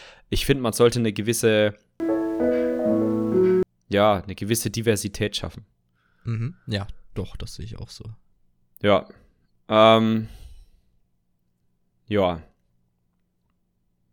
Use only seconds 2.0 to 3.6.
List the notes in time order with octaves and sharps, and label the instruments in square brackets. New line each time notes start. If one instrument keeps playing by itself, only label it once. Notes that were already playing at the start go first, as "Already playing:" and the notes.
Already playing: [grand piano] E4
[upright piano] A4 C#5
[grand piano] B3 [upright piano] B4 D#5
[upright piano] C#5
D#5
[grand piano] A2 [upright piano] A4 C#5
[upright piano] A4 C#5
[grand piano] F#3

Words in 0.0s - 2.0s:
ich finde, man sollte eine gewisse,